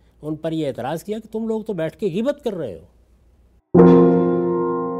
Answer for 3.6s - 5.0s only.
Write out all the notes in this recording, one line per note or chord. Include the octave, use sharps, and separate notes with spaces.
F3 C4 F4 A#4